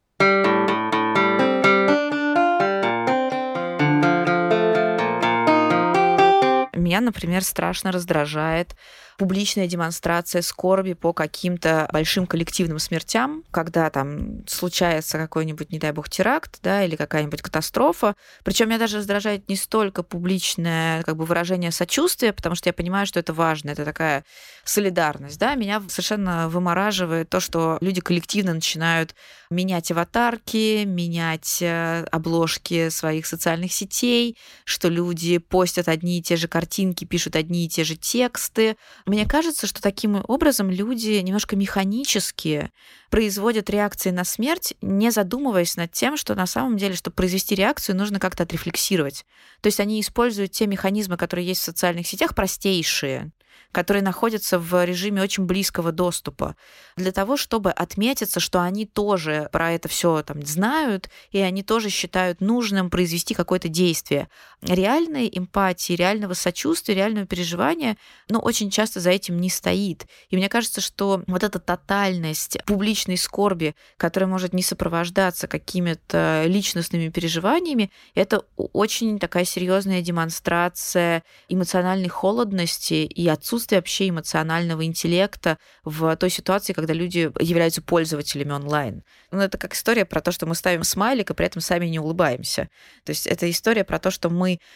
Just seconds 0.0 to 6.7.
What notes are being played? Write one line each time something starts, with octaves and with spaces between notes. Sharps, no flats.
G3
A2
A2
A2
G3
C4
G3
D4
D4
F4
G3
A#2
C4
C4
F3
D3
F3
F3
A3
F3
A#2
A#2
D#4
F3
G4
G4
C4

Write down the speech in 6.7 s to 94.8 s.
Меня, например, страшно раздражает публичная демонстрация скорби по каким-то большим коллективным смертям, когда там случается какой-нибудь, не дай бог, теракт, да, или какая-нибудь катастрофа. Причем меня даже раздражает не столько публичное как бы выражение сочувствия, потому что я понимаю, что это важно, это такая солидарность, да, меня совершенно вымораживает то, что люди коллективно начинают менять аватарки, менять э, обложки своих социальных сетей, что люди постят одни и те же картинки, пишут одни и те же тексты. Мне кажется, что таким образом люди немножко механически производят реакции на смерть, не задумываясь над тем, что на самом деле, чтобы произвести реакцию, нужно как-то отрефлексировать. То есть они используют те механизмы, которые есть в социальных сетях, простейшие, которые находятся в режиме очень близкого доступа, для того, чтобы отметиться, что они тоже про это все там знают, и они тоже считают нужным произвести какое-то действие. Реальной эмпатии, реального сочувствия, реального переживания, ну, очень часто за этим не стоит. И мне кажется, что вот эта тотальность публичной скорби, которая может не сопровождаться какими-то личностными переживаниями, это очень такая серьезная демонстрация эмоциональной холодности и отсутствия отсутствие вообще эмоционального интеллекта в той ситуации, когда люди являются пользователями онлайн. Ну, это как история про то, что мы ставим смайлик, и при этом сами не улыбаемся. То есть это история про то, что мы